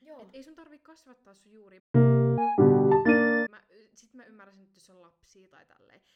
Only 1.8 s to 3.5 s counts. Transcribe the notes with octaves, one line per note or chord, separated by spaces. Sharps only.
C3 A#3
G#5
B2 D3 G3 G4
A5
A#3 D4 A6 D#7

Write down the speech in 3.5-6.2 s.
Mä, sit mä ymmärrän, että jos on lapsia tai tälleen.